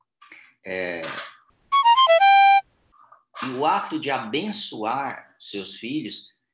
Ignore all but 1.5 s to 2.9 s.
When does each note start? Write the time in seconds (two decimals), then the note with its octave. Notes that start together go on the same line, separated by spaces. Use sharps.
1.72 C#6
1.84 A#5
1.96 C6
2.08 E5
2.20 G5